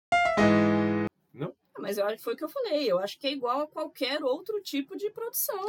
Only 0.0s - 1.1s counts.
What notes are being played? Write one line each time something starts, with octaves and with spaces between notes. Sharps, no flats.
F5
E5
G#2 E3 G#3 D#5